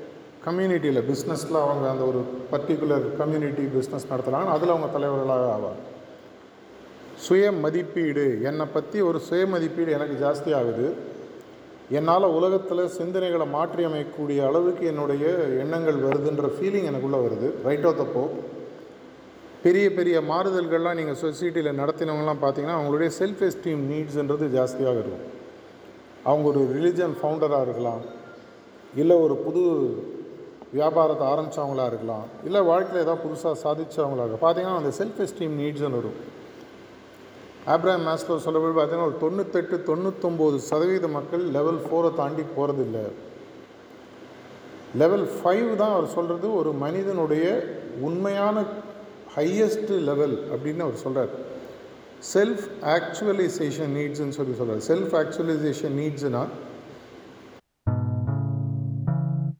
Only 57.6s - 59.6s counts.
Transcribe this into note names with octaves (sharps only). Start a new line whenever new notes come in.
G#2 B2
A2 C#3
C#3 E3